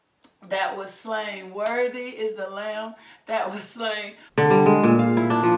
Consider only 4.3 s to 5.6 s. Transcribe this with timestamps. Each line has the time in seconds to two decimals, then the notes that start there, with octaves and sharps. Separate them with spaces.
4.38 D3
4.50 G3
4.66 G#3
4.83 A#2
4.99 F5
5.17 E4
5.30 D4
5.43 F3